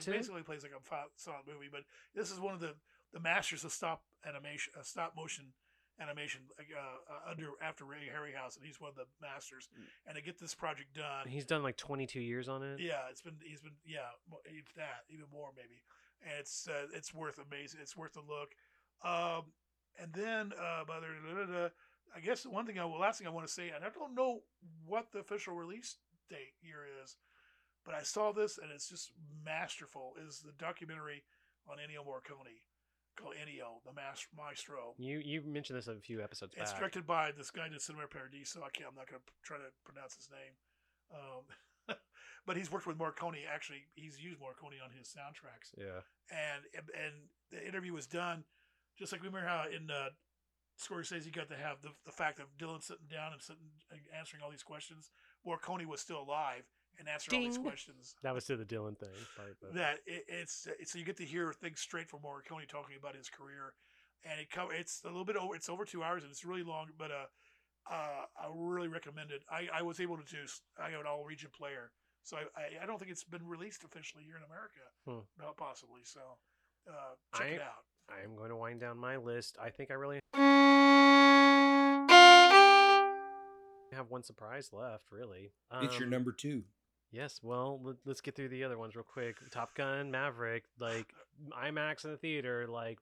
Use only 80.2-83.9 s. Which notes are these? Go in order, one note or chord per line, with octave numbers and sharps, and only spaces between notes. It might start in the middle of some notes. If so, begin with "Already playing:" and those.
C#4
F4
G4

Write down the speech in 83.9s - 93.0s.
have one surprise left. Really. it's your Um, number two. Yes. Well, let, let's get through the other ones real quick. Top Gun, Maverick, like IMAX in the theater. Like